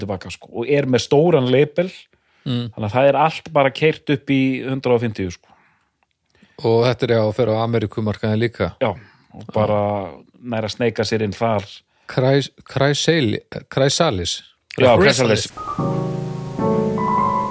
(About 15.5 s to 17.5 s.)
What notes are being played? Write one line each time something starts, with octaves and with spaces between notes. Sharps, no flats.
D#6
D6
C3 D#3 F#3 C#6
G#2 D#3 F#3 A3
B5
B5
C6
B5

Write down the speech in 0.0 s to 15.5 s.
tilbaka sko. og er með stóran leipel mm. þannig að það er allt bara keirt upp í 150 sko. og þetta er já að fyrir á Amerikumarkaðin líka já, og bara næra sneika sér inn þar Kræsalis já, Chrysalis, Chrysalis, já.